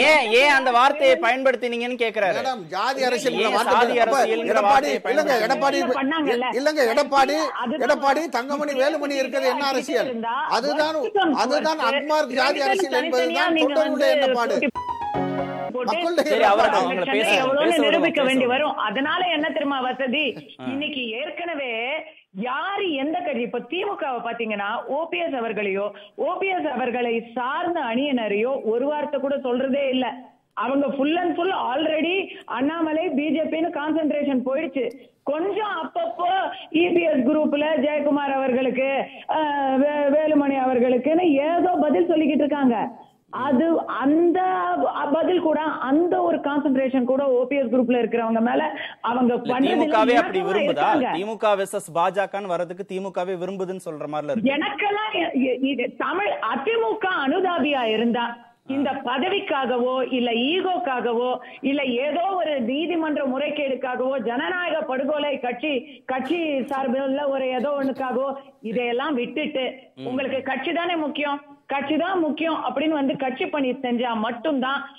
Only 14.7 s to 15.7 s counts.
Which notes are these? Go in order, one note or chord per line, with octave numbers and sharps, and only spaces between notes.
B5
A#5
G#5
C#3 F#3 C#4 D#5 F#5
C#5 F5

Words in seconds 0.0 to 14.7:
ஏன் ஏன் அந்த வார்த்தையை பயன்படுத்தினீங்கன்னு கேக்குறாரு மேடம் ஜாதி வார்த்தை அரசியல்ங்கிற எடப்பாடி இல்லங்க எடப்பாடி. இல்லங்க எடப்பாடி எடப்பாடி தங்கமணி வேலுமணி இருக்கிறது என்ன அரசியல் அதுதான் அதுதான் அக்மார்க் ஜாதி அரசியல் என்பதுதான் தொண்டர்களுடைய எண்ணப்பாடு